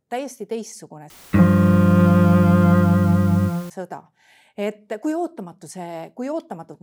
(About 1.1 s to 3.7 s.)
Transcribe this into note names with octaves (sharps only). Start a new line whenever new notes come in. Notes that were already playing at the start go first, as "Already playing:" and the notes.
G2 F3